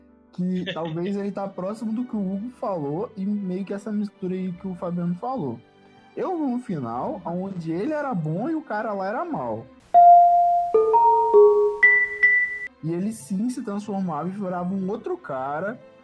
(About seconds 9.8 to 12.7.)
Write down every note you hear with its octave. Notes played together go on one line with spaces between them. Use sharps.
F5
A4
A#5
G#4
B6
B6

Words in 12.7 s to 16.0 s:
E ele sim se transformava e virava um outro cara,